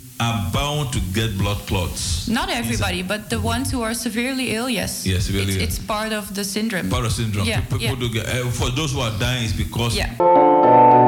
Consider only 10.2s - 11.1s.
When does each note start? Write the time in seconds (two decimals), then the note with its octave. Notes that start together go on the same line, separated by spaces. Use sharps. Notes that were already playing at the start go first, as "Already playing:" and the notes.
Already playing: F3 A4
10.35 D3
10.63 B2 A4
10.91 B2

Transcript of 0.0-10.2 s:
are bound to get blood clots. Not everybody, but the ones who are severely ill, yes. Yes, severely it's, it's part of the syndrome. Para syndrome. Yeah, People yeah. do get, uh, for those who are dying, it's because Yeah.